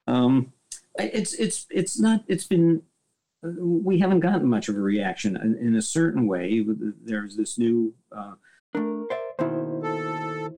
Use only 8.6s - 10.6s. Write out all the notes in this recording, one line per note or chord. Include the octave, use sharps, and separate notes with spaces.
A3 D4 A#4
C5 D5 E5
D#2 B2 D#3 E4 C5
A4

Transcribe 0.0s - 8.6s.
Um, it's it's it's not. It's been. We haven't gotten much of a reaction in, in a certain way. There's this new uh,